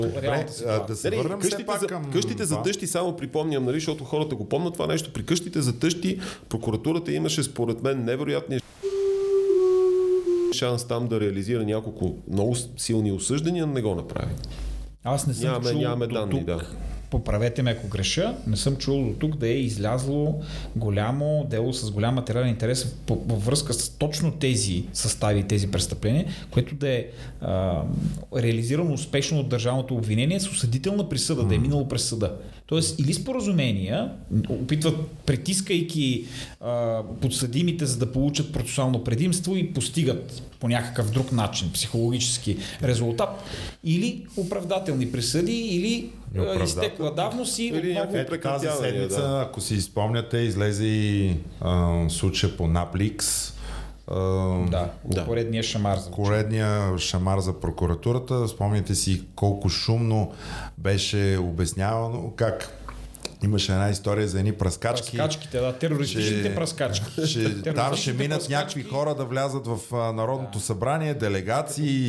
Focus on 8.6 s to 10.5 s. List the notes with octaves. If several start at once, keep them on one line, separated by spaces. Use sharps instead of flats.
G4
F4
F#4
F4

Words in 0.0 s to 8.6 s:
Добре, реалната а, да се Нали, върнем къщите, пак за, към къщите за тъщи, само припомням, нали, защото хората го помнят това нещо. При къщите за тъщи прокуратурата имаше според мен невероятния